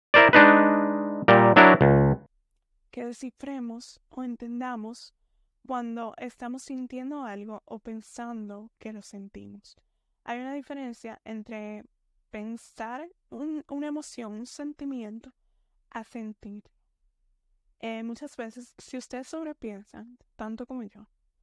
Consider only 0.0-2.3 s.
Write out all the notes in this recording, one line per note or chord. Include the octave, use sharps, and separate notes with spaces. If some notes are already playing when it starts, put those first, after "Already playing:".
E4 A#4 C5 D5
G#3 D4 D#4 B4
A#2 G3 A#4
F#3 D4 E4 A#4 C#5
C#2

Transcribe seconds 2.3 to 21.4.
que descifremos o entendamos cuando estamos sintiendo algo o pensando que lo sentimos. Hay una diferencia entre pensar una emoción, un sentimiento, a sentir. Eh, muchas veces, si ustedes sobrepiensan, tanto como yo,